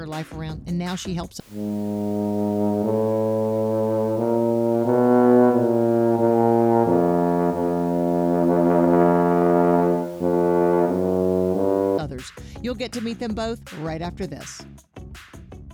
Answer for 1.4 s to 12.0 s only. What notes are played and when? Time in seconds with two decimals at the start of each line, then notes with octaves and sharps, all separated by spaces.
1.50 G#2
2.84 A2
4.18 A#2
4.85 B2
5.52 A#2
6.19 A#2
6.86 F2
7.53 F2
8.87 F2
10.21 F2
10.88 F#2
11.55 G2